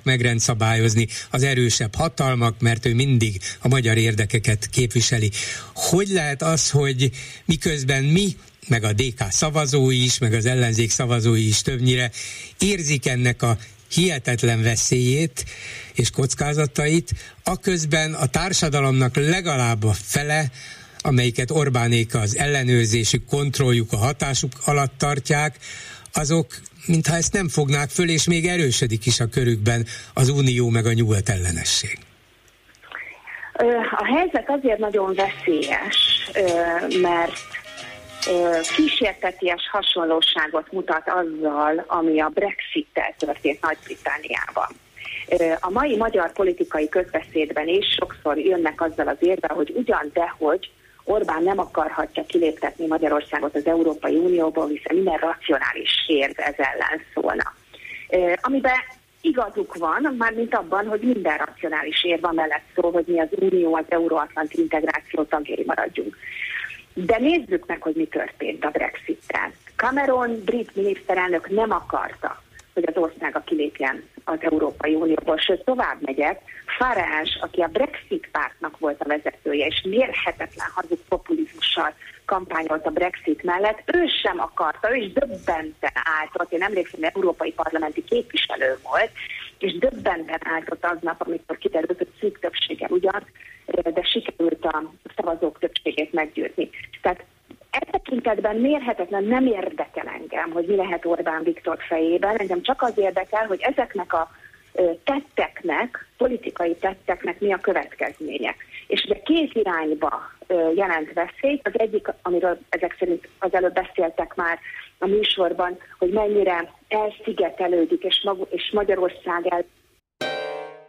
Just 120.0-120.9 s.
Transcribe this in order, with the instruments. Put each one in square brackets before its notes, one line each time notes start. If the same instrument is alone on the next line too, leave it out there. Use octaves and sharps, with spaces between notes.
[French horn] D3 [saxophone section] D#3 C5 [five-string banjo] D#5 [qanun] G5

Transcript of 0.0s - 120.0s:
megrendszabályozni az erősebb hatalmak, mert ő mindig a magyar érdekeket képviseli. Hogy lehet az, hogy miközben mi meg a DK szavazói is, meg az ellenzék szavazói is többnyire érzik ennek a hihetetlen veszélyét és kockázatait, aközben a társadalomnak legalább a fele, amelyiket Orbánék az ellenőrzésük, kontrolljuk, a hatásuk alatt tartják, azok mintha ezt nem fognák föl, és még erősödik is a körükben az unió meg a nyugat ellenesség. A helyzet azért nagyon veszélyes, mert kísérteties hasonlóságot mutat azzal, ami a Brexit-tel történt Nagy-Britániában. A mai magyar politikai közbeszédben is sokszor jönnek azzal az érve, hogy ugyan dehogy Orbán nem akarhatja kiléptetni Magyarországot az Európai Unióból, hiszen minden racionális érv ez ellen szólna. Amiben igazuk van, mármint abban, hogy minden racionális érv mellett szól, hogy mi az Unió, az Euróatlanti integráció tagjai maradjunk. De nézzük meg, hogy mi történt a Brexit-tel. Cameron, brit miniszterelnök nem akarta, hogy az országa kilépjen az Európai Unióból, sőt tovább megyek, Farage, aki a Brexit pártnak volt a vezetője, és mérhetetlen hazug populizmussal kampányolt a Brexit mellett, ő sem akarta, ő is döbbenten állt ott, én emlékszem, hogy európai parlamenti képviselő volt, és döbbenten állt ott aznap, amikor kiderült, hogy szűk többsége ugyan, de sikerült a szavazók többségét meggyőzni. Tehát e tekintetben mérhetetlen nem érdekel engem, hogy mi lehet Orbán Viktor fejében, engem csak az érdekel, hogy ezeknek a tetteknek, politikai tetteknek mi a következménye. És ugye két irányba jelent veszélyt. Az egyik, amiről ezek szerint az előbb beszéltek már a műsorban, hogy mennyire elszigetelődik, és, mag- és Magyarország el